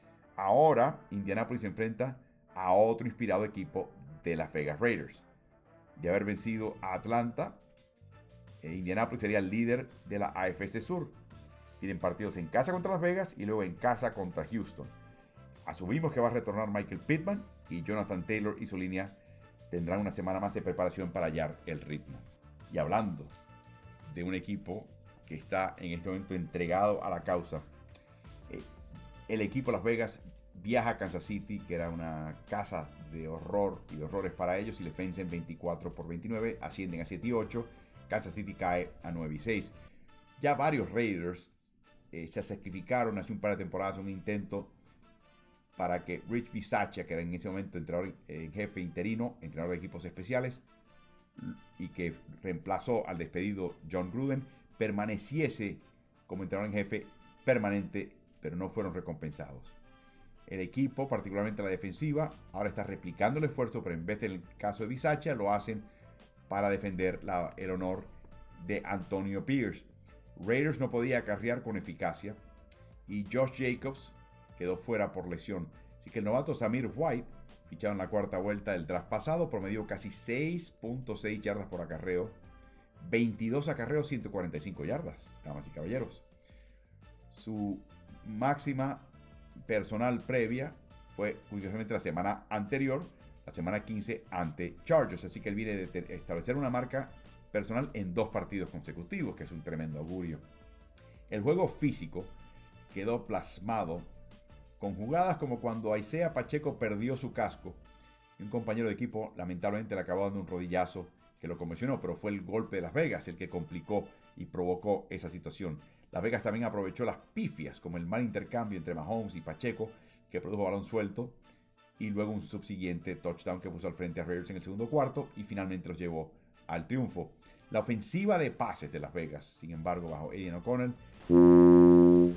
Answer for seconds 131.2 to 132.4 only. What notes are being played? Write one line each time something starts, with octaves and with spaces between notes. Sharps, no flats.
F2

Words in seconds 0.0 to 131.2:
Ahora Indianapolis se enfrenta a otro inspirado equipo de las Vegas Raiders. De haber vencido a Atlanta, eh, Indianapolis sería el líder de la AFC Sur. Tienen partidos en casa contra Las Vegas y luego en casa contra Houston. Asumimos que va a retornar Michael Pittman y Jonathan Taylor y su línea tendrán una semana más de preparación para hallar el ritmo. Y hablando de un equipo que está en este momento entregado a la causa, eh, el equipo Las Vegas viaja a Kansas City, que era una casa de horror y de horrores para ellos, y les vencen 24 por 29, ascienden a 7 y 8, Kansas City cae a 9 y 6. Ya varios Raiders eh, se sacrificaron hace un par de temporadas un intento para que Rich Bisaccia, que era en ese momento entrenador en jefe interino, entrenador de equipos especiales, y que reemplazó al despedido John Gruden, permaneciese como entrenador en jefe permanente, pero no fueron recompensados. El equipo, particularmente la defensiva, ahora está replicando el esfuerzo, pero en vez del caso de Bisaccia, lo hacen para defender el honor de Antonio Pierce. Raiders no podía acarrear con eficacia y Josh Jacobs quedó fuera por lesión. Así que el novato Samir White, fichado en la cuarta vuelta del traspasado, promedió casi 6.6 yardas por acarreo, 22 acarreos, 145 yardas, damas y caballeros. Su máxima personal previa fue curiosamente la semana anterior, la semana 15 ante Chargers. Así que él viene de establecer una marca personal en dos partidos consecutivos, que es un tremendo augurio. El juego físico quedó plasmado con jugadas como cuando Aisea Pacheco perdió su casco y un compañero de equipo lamentablemente le acabó dando un rodillazo que lo conmocionó, pero fue el golpe de Las Vegas el que complicó y provocó esa situación. Las Vegas también aprovechó las pifias, como el mal intercambio entre Mahomes y Pacheco, que produjo balón suelto, y luego un subsiguiente touchdown que puso al frente a Raiders en el segundo cuarto y finalmente los llevó al triunfo. La ofensiva de pases de Las Vegas, sin embargo, bajo Eddie O'Connell,